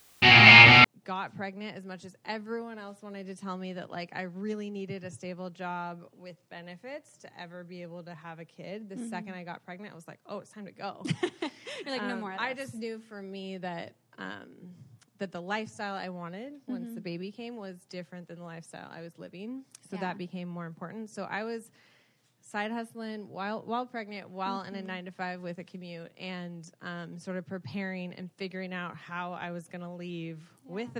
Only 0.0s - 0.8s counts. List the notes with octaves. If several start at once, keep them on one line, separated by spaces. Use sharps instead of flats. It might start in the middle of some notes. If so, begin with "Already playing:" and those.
B2
A#2
A2
A#2
B2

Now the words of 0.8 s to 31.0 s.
got pregnant, as much as everyone else wanted to tell me that like I really needed a stable job with benefits to ever be able to have a kid, the second I got pregnant, I was like, oh, it's time to go. You're like, no Um, more. Of I just knew for me that um, that the lifestyle I wanted once the baby came was different than the lifestyle I was living. So Yeah. that became more important. So I was side hustling while while pregnant, while in a nine to five with a commute, and um, sort of preparing and figuring out how I was going to leave with the